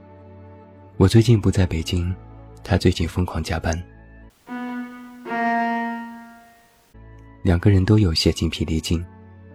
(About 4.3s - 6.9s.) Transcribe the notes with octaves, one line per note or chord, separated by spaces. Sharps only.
B3
A#3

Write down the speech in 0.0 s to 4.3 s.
我最近不在北京，他最近疯狂加班，